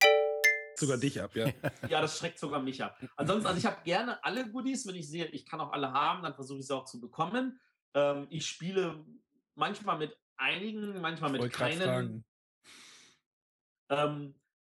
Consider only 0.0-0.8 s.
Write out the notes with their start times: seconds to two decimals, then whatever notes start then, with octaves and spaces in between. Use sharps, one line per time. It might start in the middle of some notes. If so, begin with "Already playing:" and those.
0.01 A4 D5 G5 B6 D7
0.44 A6 C7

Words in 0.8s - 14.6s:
sogar dich ab, ja. ja, das schreckt sogar mich ab. Ansonsten, also ich habe gerne alle Goodies, wenn ich sehe, ich kann auch alle haben, dann versuche ich sie auch zu bekommen. Ähm, ich spiele manchmal mit einigen, manchmal mit keinen. Ähm,